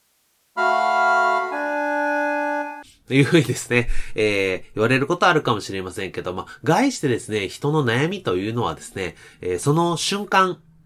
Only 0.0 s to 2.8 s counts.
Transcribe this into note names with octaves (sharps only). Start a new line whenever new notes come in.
A3 F#4 F5 B5 F6
D4 G#5